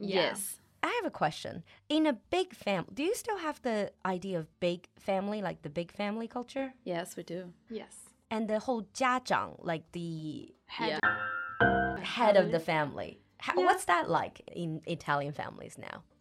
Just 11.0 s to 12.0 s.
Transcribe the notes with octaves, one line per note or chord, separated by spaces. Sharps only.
E6 F6 G6 A6
C2 A#4 F5 F#6 G6